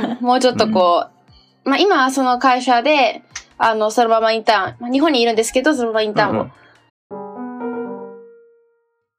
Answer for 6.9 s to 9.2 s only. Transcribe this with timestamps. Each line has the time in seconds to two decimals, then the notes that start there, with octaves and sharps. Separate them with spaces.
7.11 G3 G#4
7.36 B3
7.60 B3 A#4
7.73 A#4
7.85 G3 A#4
7.97 A#4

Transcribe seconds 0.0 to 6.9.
もうちょっとこう、まあ、今はその会社で、あの、そのままインターン、まあ、日本にいるんですけど、そのままインターンを